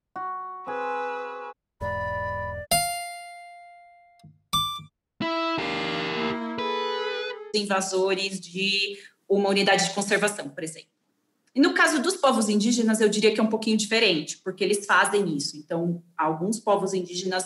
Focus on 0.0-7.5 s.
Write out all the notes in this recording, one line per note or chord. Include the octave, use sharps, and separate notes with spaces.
F#4
C4 G#4 B4 E6
E1 E2 G#2 D5 B5
F5
D6
E4
D4 G4 A#4 F5
A#3 E4
G#4 A4 B4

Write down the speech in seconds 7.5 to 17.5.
invasores de uma unidade de conservação, por exemplo. E no caso dos povos indígenas, eu diria que é um pouquinho diferente, porque eles fazem isso. Então, alguns povos indígenas